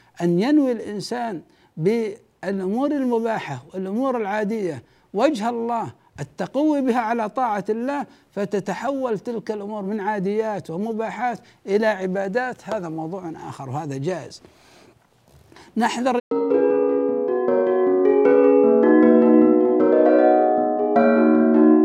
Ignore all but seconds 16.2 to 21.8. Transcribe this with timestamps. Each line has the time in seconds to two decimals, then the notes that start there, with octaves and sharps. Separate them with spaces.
16.31 C#4 A#4
16.50 F4 G#4 B4
16.70 C#4
16.89 F4 G#4
17.09 B3
17.28 F#4
17.48 B3 A#4 C#5
17.67 F#4
17.87 C#4
18.05 G#4
18.25 C#4 B4
18.44 G#4
18.64 A#3
18.83 D#4 F#4
19.03 A#3 B4
19.22 D#4 F#4
19.41 B3
19.61 D#4 F#4
19.80 B3 A#4 C#5
19.92 B4 D#5
19.99 D#4 F#4
20.06 C#5 F5
20.19 B3 D#5 F#5
20.38 D#4 G#4
20.57 B3
20.77 D#4 G#4
20.96 A#3 C#5 F5
21.16 D#4 F#4
21.35 A#3
21.54 D#4 F#4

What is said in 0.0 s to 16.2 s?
أن ينوي الإنسان بالأمور المباحة والأمور العادية. وجه الله التقوي بها على طاعة الله فتتحول تلك الأمور من عاديات ومباحات إلى عبادات. هذا موضوع آخر وهذا جائز. نحذر